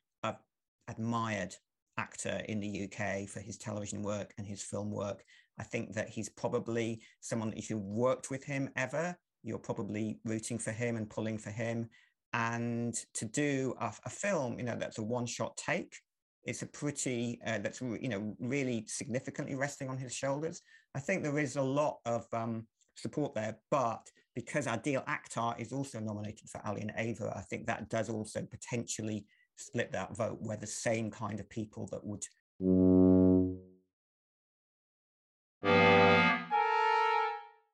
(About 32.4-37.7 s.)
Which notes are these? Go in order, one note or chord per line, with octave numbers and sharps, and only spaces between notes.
F#2
G2 F3 A#3 B3
A4 A#4 G#5